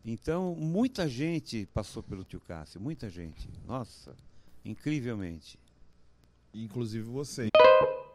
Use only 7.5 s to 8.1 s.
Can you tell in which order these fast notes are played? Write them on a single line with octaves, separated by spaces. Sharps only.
D#5 B4 C5